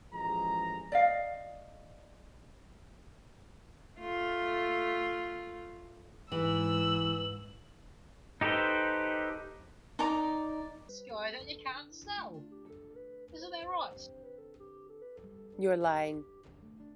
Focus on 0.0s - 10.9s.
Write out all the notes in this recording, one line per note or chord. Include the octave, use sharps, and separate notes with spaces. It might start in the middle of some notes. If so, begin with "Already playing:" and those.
A1 F3 G#3 G#4 A#5
D5 D#5 F5
A3 F4
G#2 E3 E6 F#7
D#4 G4 A4 B4 C5
D#4 D5 A#5 D6